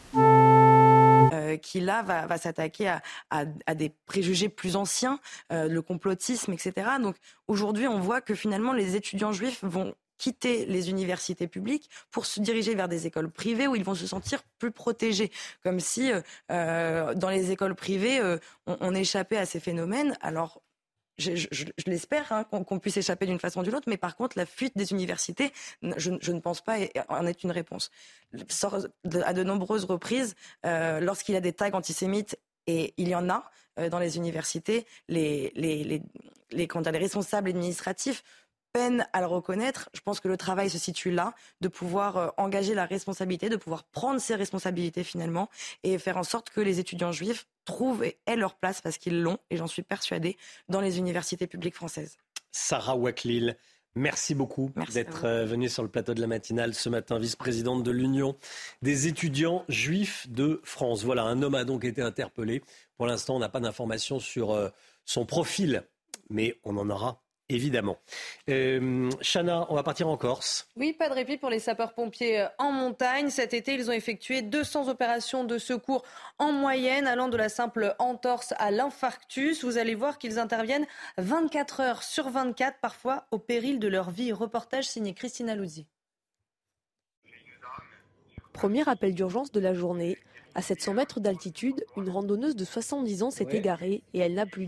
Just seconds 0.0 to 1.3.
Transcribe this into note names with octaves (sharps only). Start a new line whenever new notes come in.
C3 A4